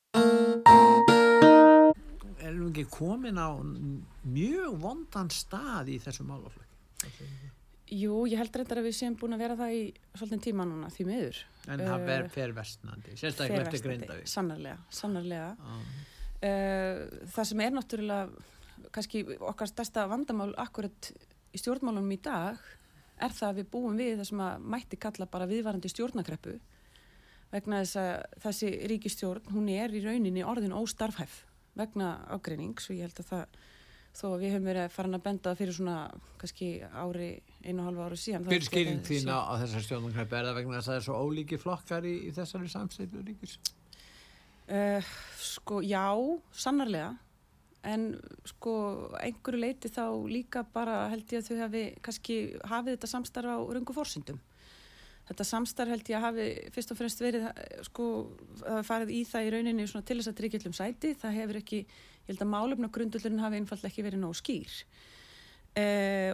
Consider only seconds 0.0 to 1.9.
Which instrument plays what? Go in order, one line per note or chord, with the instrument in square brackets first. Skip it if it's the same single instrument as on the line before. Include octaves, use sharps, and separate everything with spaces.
[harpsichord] A3 A#3
[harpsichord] A#2 A3 C4 [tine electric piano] A#5
[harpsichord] A#3 D4 [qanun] A#4
[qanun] D#4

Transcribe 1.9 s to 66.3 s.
erum við ekki komin á mjög vondan stað í þessu málaflöki? Jú, ég held reyndar að við séum búin að vera það í svolítinn tíma núna, því miður. En það uh, fer vestnandi, sérstaklega eftir greindavík. Sannarlega, sannarlega. Ah. Uh, það sem er náttúrulega kannski okkar stærsta vandamál akkurat í stjórnmálunum í dag er það að við búum við það sem að mætti kalla bara viðvarandi stjórnakreppu vegna þess að þessi ríkistjórn, hún er í rauninni orðin óstarfhæf vegna ágreinings og ég held að það þó að við höfum verið farin að benda fyrir svona kannski ári, einu og halva ári síðan Fyrir skýring þín á, þessar stjórnakreppu er það vegna þess að það er svo ólíki flokkar í, í þessari samstæðu ríkis? Uh, sko, já, sannarlega. En sko einhverju leiti þá líka bara held ég að þau hafi kannski hafið þetta samstarf á rungu fórsýndum þetta samstarf held ég að hafi fyrst og fremst verið sko að farið í það í rauninni til þess að tryggjöldum sæti. Það hefur ekki, ég held að málefna grundullurinn hafi einfall ekki verið nóg skýr. Uh,